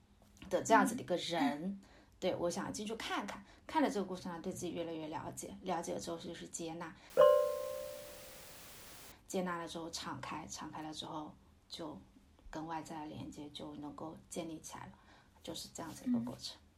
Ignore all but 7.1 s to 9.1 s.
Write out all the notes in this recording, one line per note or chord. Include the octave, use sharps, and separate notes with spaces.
B4 C5 D5 C6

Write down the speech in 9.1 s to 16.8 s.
接纳了之后敞开，敞开了之后就跟外在的连接就能够建立起来了，就是这样子一个过程。